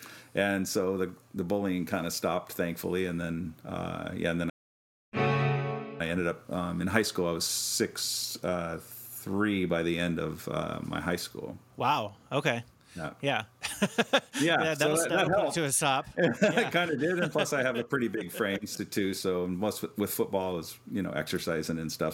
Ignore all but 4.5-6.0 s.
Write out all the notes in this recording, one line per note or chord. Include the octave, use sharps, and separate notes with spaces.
C#3 A3 F#4